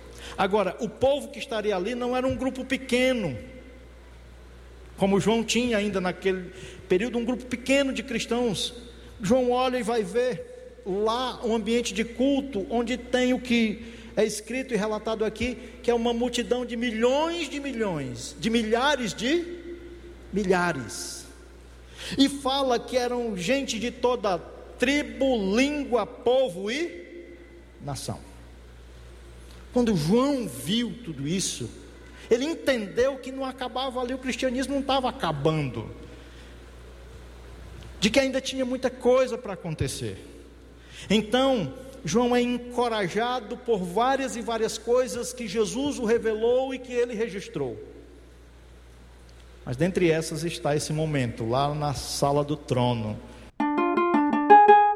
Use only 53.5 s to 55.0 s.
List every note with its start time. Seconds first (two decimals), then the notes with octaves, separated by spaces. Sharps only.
53.60 D4
53.78 F4
53.97 F4
54.14 D4
54.33 D4
54.50 G#4
54.68 G#4